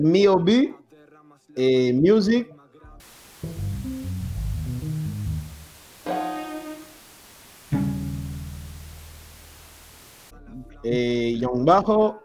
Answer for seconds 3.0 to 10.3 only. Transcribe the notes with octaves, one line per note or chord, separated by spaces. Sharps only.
E3
G1
C2
C4
F#2
E1
G#1
D#2
B2
D#3
G#2
D#2
F3 D#4 C#5 F#5
D#1 C#3 G3 C#4